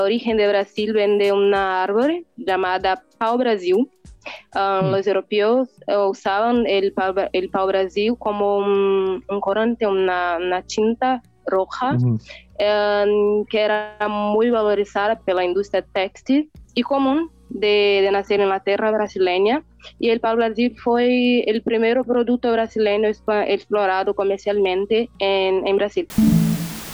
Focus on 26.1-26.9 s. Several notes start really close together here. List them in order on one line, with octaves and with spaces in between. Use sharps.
A3 D4 F3 E3